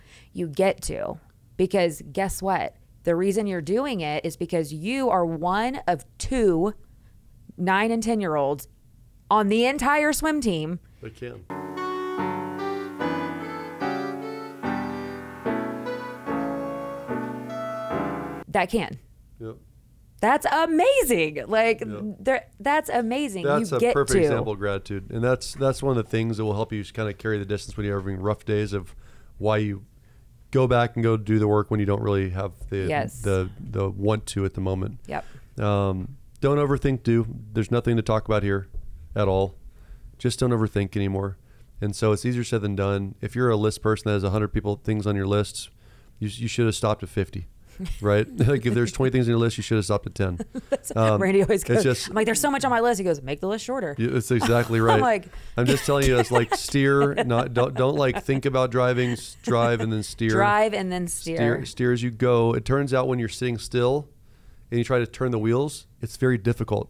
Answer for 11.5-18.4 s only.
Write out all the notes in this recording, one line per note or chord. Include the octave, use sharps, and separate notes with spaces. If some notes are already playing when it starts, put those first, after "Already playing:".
Already playing: F#2 D3 F#3
F#4
G2 D3 F#3
G4
F#2 E3 B3 D4 B4
A4
C#3 G3 C#4 F#4 G4
A4
E2 B2 G3 D4 G4
B2 A3 C#4 E4
B4
C#2 C#3 E3 A3 C#4 C#5
B2 A3 D4
E5
D2 C#3 E3 G3 D4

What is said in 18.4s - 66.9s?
that can. Yep. That's amazing. Like, there, that's amazing. That's you a perfect to. example of gratitude, and that's that's one of the things that will help you kind of carry the distance when you're having rough days of why you go back and go do the work when you don't really have the Yes. the the want to at the moment. Yep. Um, don't overthink. Do there's nothing to talk about here at all. Just don't overthink anymore. And so it's easier said than done. If you're a list person that has 100 people things on your list, you, you should have stopped at 50, right? like if there's 20 things on your list, you should have stopped at 10. Um, Randy always it's goes, just- I'm like, there's so much on my list. He goes, make the list shorter. Yeah, That's exactly right. I'm like- I'm just telling you, it's like steer, not don't don't like think about driving, drive and then steer. Drive and then steer. steer, steer as you go. It turns out when you're sitting still and you try to turn the wheels, it's very difficult.